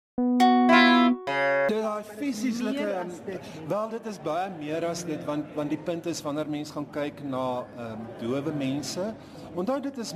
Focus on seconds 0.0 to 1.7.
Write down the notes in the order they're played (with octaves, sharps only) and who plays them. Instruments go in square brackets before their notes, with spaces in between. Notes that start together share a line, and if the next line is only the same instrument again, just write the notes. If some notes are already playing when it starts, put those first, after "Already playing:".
[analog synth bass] B3
[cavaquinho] F#4
[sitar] E4 F4
C#3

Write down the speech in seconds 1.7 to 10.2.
daai fisiese wel dit is baie meer as dit want want die punt is wanneer mense gaan kyk na ehm um, dowe mense Onthou dit is